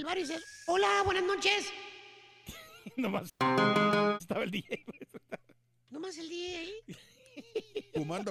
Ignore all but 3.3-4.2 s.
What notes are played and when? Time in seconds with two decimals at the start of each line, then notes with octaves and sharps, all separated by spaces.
3.41 C3
3.58 G#3
3.76 G#3
3.93 G#3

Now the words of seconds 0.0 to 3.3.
bar y dices, hola, buenas noches. Nomás